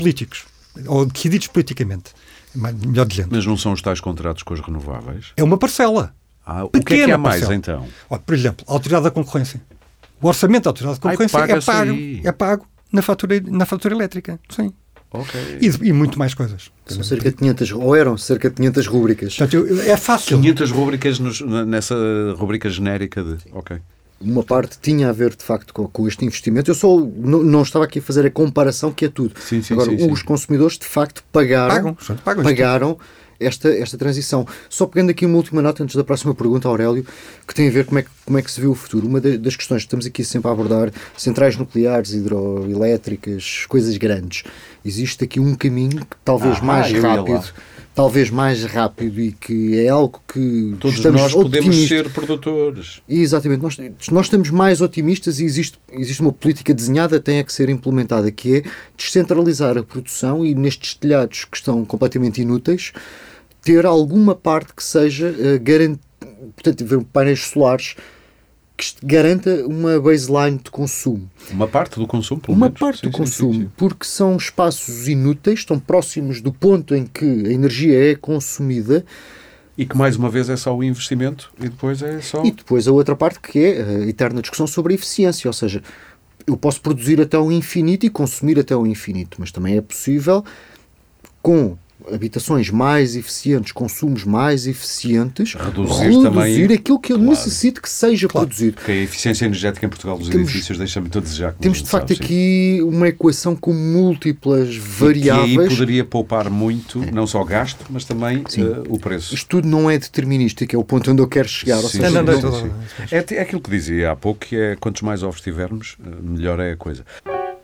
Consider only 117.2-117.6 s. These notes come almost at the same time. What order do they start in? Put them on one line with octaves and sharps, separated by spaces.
G4 C#5 G5 F#4